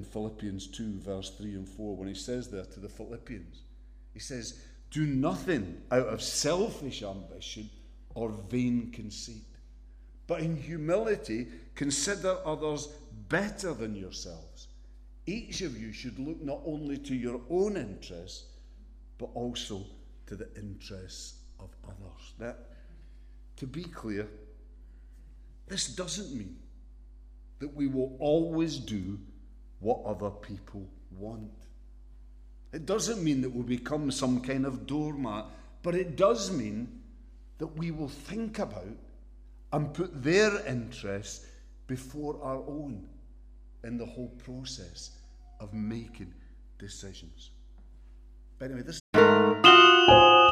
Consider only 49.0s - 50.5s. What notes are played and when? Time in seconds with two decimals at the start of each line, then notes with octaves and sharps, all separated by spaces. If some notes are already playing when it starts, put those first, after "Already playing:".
49.14 G#2 A3 A#4
49.64 F4 F#4 F#5 D#6 E7 G7
50.08 C5 G#5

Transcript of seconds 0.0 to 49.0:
Philippians 2, verse 3 and 4, when he says there to the Philippians, he says, Do nothing out of selfish ambition or vain conceit, but in humility consider others better than yourselves. Each of you should look not only to your own interests, but also to the interests of others. Now, to be clear, this doesn't mean that we will always do what other people want. It doesn't mean that we'll become some kind of doormat, but it does mean that we will think about and put their interests before our own in the whole process of making decisions. But anyway, this